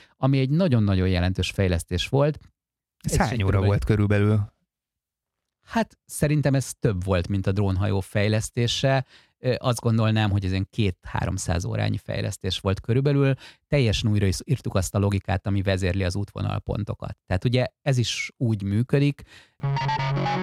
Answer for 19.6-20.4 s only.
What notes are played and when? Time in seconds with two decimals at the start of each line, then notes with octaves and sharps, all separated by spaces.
19.63 C#3
19.76 C#3 A#5
19.88 A5
19.99 C#3 A#5
20.16 F#3
20.26 G#5